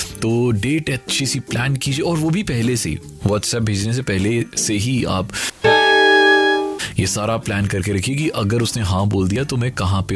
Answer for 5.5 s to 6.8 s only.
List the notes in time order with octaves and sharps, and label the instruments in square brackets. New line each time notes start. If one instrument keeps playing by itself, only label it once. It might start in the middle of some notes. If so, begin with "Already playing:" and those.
[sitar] G3 [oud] D#4 A4 [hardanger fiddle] G#5 [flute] G#6